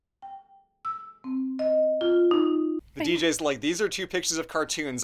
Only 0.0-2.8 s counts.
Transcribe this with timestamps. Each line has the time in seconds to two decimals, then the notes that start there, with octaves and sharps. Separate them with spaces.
0.22 G5
0.85 E6
1.24 C4
1.59 D#5
2.01 F4
2.31 D#4